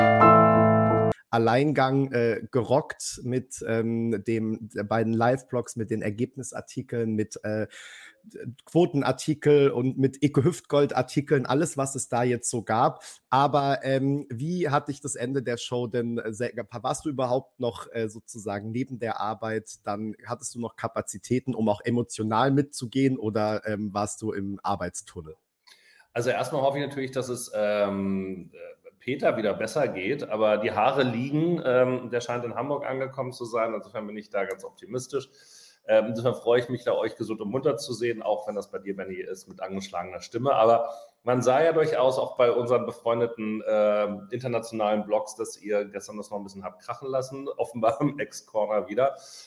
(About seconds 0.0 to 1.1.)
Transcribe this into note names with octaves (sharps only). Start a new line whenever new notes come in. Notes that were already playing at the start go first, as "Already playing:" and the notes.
Already playing: A2 D5 F5
E3 A3 C6 E6
A2
E3 A3